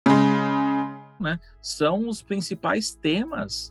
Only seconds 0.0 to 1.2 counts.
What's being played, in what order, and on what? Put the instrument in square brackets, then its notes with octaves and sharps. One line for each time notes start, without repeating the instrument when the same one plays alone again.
[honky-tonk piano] C#3 G#3